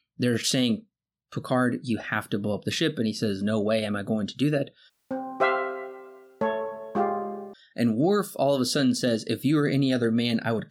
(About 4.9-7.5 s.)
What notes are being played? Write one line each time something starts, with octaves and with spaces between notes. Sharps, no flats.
C4
G4 C5 E5 F5
A3 A4 C#5
G#3 F4 G4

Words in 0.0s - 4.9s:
they're saying, Picard, you have to blow up the ship. And he says, No way am I going to do that.